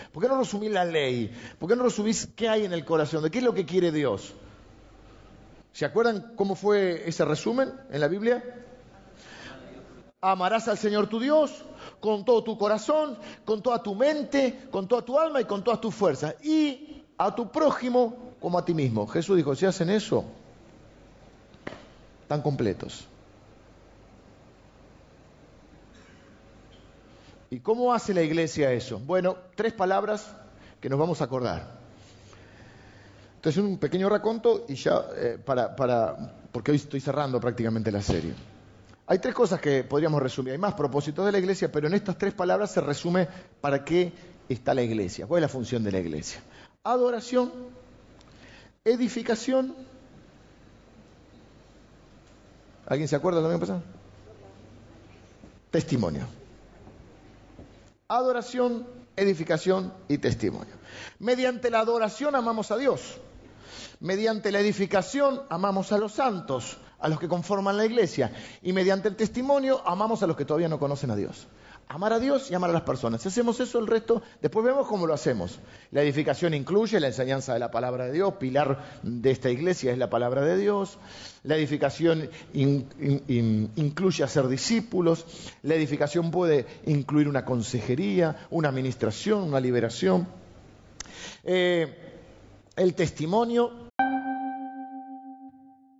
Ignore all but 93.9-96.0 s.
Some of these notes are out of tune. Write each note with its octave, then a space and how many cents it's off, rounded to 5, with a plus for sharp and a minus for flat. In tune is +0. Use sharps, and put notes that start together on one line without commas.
C4 +45 G5 -10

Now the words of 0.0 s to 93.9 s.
¿Por qué no resumís la ley? ¿Por qué no resumís qué hay en el corazón? ¿De qué es lo que quiere Dios? ¿Se acuerdan cómo fue ese resumen en la Biblia? Amarás al Señor tu Dios con todo tu corazón, con toda tu mente, con toda tu alma y con todas tus fuerzas. Y a tu prójimo como a ti mismo. Jesús dijo, si hacen eso, están completos. ¿Y cómo hace la iglesia eso? Bueno, tres palabras que nos vamos a acordar. Entonces, un pequeño raconto y ya eh, para, para, porque hoy estoy cerrando prácticamente la serie. Hay tres cosas que podríamos resumir. Hay más propósitos de la iglesia, pero en estas tres palabras se resume para qué está la iglesia. ¿Cuál es la función de la iglesia? Adoración, edificación. ¿Alguien se acuerda de lo que pasado? Testimonio. Adoración, edificación y testimonio. Mediante la adoración amamos a Dios. Mediante la edificación amamos a los santos a los que conforman la iglesia. Y mediante el testimonio amamos a los que todavía no conocen a Dios. Amar a Dios y amar a las personas. Si hacemos eso, el resto, después vemos cómo lo hacemos. La edificación incluye la enseñanza de la palabra de Dios, pilar de esta iglesia es la palabra de Dios. La edificación incluye hacer discípulos. La edificación puede incluir una consejería, una administración, una liberación. Eh, el testimonio,